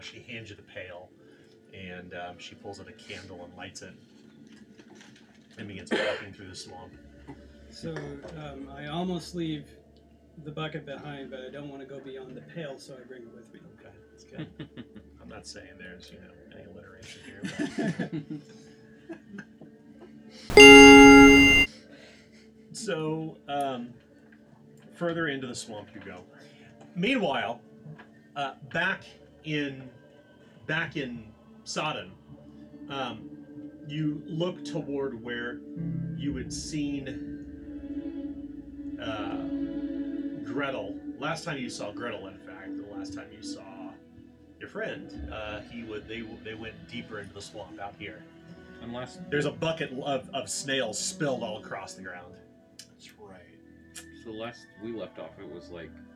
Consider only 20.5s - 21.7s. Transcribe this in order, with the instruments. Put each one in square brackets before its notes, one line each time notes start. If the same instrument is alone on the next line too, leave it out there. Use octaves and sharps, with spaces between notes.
[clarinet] C#4 [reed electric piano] G#4 [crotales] C7 F7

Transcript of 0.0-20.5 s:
She hands you the pail and um, she pulls out a candle and lights it and begins walking through the swamp. So um, I almost leave the bucket behind, but I don't want to go beyond the pail, so I bring it with me. Okay, that's good. I'm not saying there's, you know, any alliteration here. But...